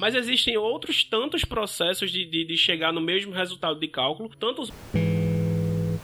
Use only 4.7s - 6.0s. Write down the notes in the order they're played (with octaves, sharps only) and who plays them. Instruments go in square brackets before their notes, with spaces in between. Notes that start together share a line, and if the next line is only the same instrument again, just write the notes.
[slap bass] G#2 E3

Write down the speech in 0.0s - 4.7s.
Mas existem outros tantos processos de, de, de chegar no mesmo resultado de cálculo, tantos